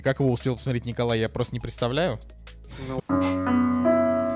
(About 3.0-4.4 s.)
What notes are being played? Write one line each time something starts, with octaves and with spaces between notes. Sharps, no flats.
F#2
B3
E4